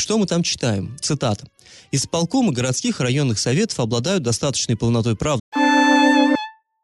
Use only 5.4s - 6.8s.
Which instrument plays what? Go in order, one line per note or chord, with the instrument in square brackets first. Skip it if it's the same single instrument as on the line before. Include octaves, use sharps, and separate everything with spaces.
[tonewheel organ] C4 D4 [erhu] A5